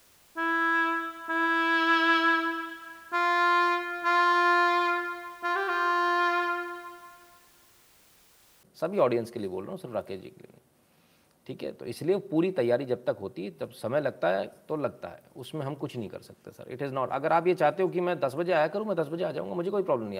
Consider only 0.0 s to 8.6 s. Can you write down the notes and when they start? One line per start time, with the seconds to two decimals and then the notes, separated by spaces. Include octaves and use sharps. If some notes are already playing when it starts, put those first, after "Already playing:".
0.37 E4
1.30 E4
3.13 F4
4.05 F4
5.43 F4
5.56 G4
5.69 F4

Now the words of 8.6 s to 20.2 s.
सभी ऑडियंस के लिए बोल रहा हूँ, सिर्फ़ राकेश जी के लिए। ठीक है? तो इसलिए पूरी तैयारी जब तक होती है तब समय लगता है तो लगता है। उसमें हम कुछ नहीं कर सकते, सर। इट इज़ नॉट अगर आप ये चाहते हो कि मैं दस बजे आया करूँ, मैं दस बजे आ जाऊँगा, मुझे कोई प्रॉब्लम नहीं